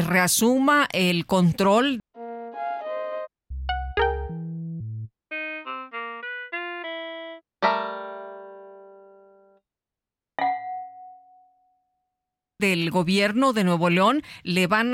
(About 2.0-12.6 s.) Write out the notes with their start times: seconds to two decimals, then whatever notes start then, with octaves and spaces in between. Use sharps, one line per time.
2.16 A#3
2.53 F5 G#5
2.83 C5 D#5
3.50 C2
3.69 F#5
3.97 C#2 G#4 A#4 G5
4.29 E3
4.80 A2
5.31 D#4
5.66 C4
5.93 A#3
6.22 B4
6.53 F4
6.84 E4
7.62 G3 A3 A#4 E5 A#5
10.39 F5 F#5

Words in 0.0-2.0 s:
reasuma el control